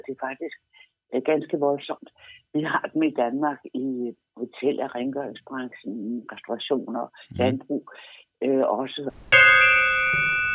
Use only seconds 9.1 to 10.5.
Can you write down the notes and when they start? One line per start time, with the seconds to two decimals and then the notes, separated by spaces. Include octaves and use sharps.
9.32 C5 C#5 D#6 F#6 E7
9.61 C#7 D7 E7